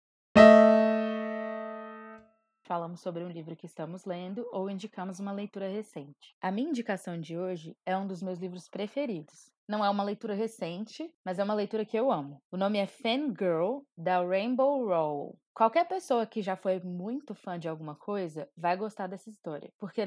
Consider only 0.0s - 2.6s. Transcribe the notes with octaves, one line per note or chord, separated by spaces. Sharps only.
A3 D#5 E5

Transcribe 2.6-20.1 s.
falamos sobre um livro que estamos lendo ou indicamos uma leitura recente. A minha indicação de hoje é um dos meus livros preferidos. Não é uma leitura recente, mas é uma leitura que eu amo. O nome é Fangirl, da Rainbow Rowell. Qualquer pessoa que já foi muito fã de alguma coisa vai gostar dessa história, porque